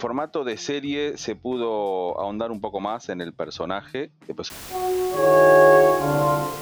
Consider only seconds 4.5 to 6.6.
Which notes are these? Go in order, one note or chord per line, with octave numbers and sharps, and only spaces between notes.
F#4
D#3 E4 F#4 G#4 C#5
C2 D3 F4